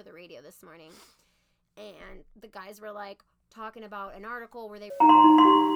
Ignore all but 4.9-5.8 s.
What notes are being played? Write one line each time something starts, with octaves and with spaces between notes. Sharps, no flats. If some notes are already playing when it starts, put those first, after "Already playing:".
Already playing: C#5
D#4 A#5
C6
D#4
C6
G4